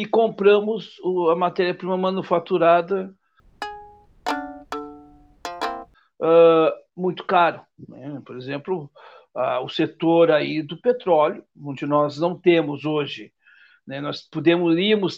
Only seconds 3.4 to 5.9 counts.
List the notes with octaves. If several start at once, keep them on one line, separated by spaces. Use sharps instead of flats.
G#4
C#4 D4 F#5
D3
F3
A#3 C4 E4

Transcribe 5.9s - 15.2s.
uh, muito caro. Né? Por exemplo, uh, o setor aí do petróleo, onde nós não temos hoje né? Nós poderíamos